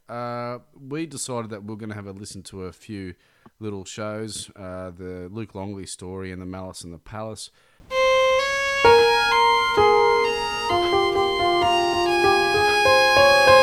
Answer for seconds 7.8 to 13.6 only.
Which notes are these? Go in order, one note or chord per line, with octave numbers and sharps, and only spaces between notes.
C5
C#5
A#4 G#5
C6
G#4 C6
A#5
F4 C6
G4
G4 C6
F4
F4 A#5
F4
G#5
G4
G#4
C5
C#5
C5